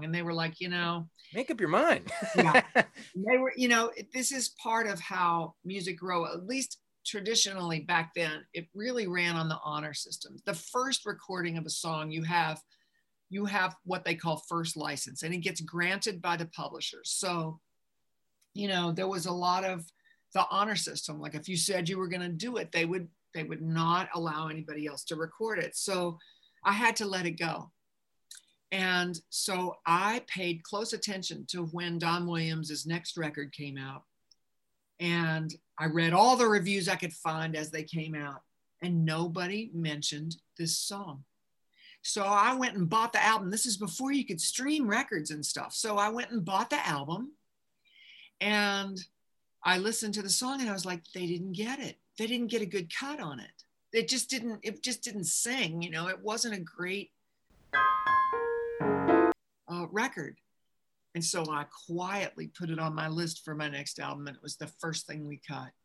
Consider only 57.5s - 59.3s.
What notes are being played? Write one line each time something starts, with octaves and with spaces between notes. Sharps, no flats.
C6 D#6 G6 G#6 B6
C6 G#6
A#4
F#1 G#3
E4 F4 A4 B4 D#5